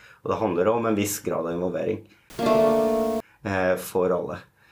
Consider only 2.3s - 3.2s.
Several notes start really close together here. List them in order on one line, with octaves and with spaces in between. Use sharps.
A#3 D4 A3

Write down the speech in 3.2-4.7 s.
eh, for alle.